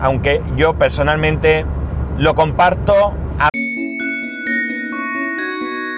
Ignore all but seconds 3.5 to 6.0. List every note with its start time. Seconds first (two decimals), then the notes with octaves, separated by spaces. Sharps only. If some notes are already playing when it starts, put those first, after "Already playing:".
3.54 A#3 C#4 C#7
3.77 C#4 E4
4.00 C#4 E4 F#6
4.23 B3 D#4
4.46 A#3 C#4 A#6
4.69 B3 D#4
4.92 C#4 E4 C#6
5.15 C#4 E4
5.38 D#4 F#4 G#6
5.61 B3 D#4